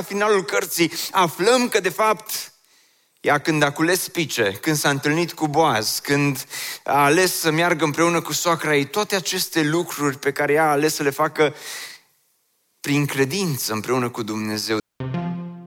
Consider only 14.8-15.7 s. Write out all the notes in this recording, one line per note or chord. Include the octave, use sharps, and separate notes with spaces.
C3
F3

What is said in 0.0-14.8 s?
finalul cărții aflăm că de fapt ea când a cules spice, când s-a întâlnit cu Boaz, când a ales să meargă împreună cu soacra ei, toate aceste lucruri pe care ea a ales să le facă prin credință împreună cu Dumnezeu,